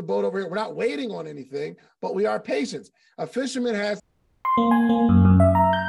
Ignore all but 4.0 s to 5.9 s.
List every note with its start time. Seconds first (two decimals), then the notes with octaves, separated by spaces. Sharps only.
4.45 C6
4.57 A#3
4.71 G#5
4.89 A#3
5.09 F#2
5.25 F#2
5.40 E5
5.55 A#5
5.73 G6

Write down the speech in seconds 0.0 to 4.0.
the boat over here. We're not waiting on anything, but we are patient. A fisherman has